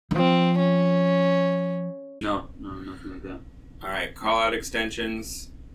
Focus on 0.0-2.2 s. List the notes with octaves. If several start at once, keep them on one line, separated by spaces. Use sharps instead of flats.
D#3
F3 C4
C#4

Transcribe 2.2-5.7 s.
No, no, nothing like that. All right, call out extensions.